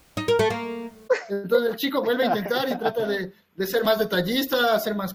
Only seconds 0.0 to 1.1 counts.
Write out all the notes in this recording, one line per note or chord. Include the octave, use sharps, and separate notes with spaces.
D#4
A#4
A3
A#3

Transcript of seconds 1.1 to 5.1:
Entonces el chico vuelve a intentar y trata de, de ser más detallista, hacer más